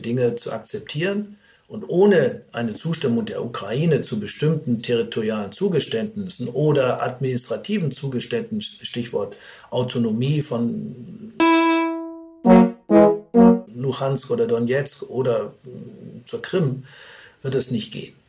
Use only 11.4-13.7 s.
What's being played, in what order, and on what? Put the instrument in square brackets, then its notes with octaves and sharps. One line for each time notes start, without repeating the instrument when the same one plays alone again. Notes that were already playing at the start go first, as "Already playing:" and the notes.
Already playing: [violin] E4
[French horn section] F#3 A#3
E3 G#3
F#3 A#3